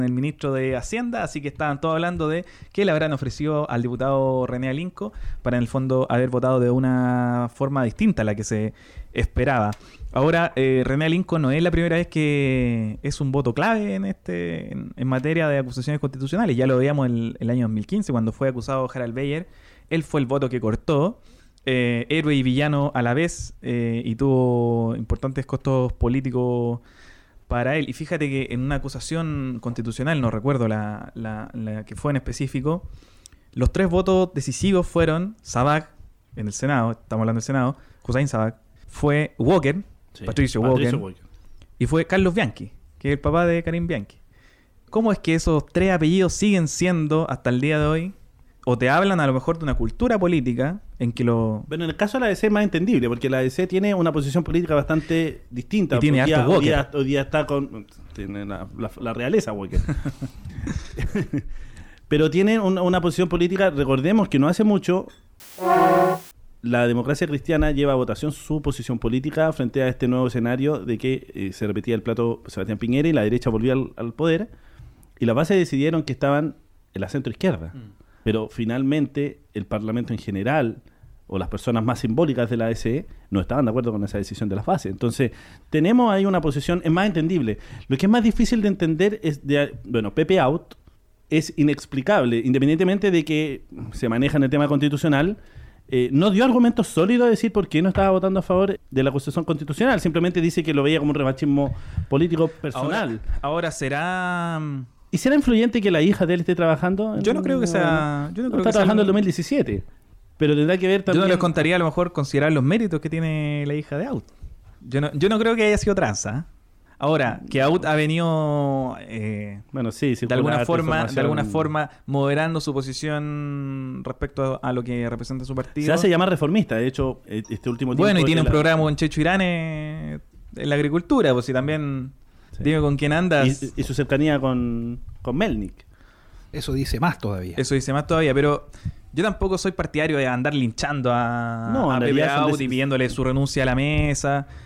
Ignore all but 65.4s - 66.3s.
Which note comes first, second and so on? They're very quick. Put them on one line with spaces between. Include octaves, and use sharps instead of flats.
F#3 F4 F#4 E3